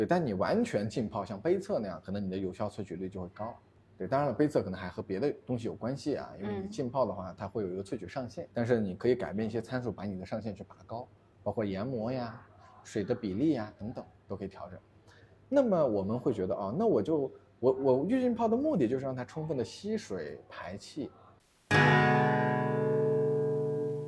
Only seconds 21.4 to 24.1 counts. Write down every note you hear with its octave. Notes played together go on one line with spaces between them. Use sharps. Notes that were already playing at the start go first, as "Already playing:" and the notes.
B2 D3 G#3 A4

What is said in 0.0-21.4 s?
但你完全浸泡像杯测那样，可能你的有效萃取率就会高，对。当然了，杯测可能还和别的东西有关系啊，因为你浸泡的话，它会有一个萃取上限，但是你可以改变一些参数，把你的上限去拔高，包括研磨呀、水的比例呀等等都可以调整。那么我们会觉得，哦，那我就我我预浸泡的目的就是让它充分的吸水排气。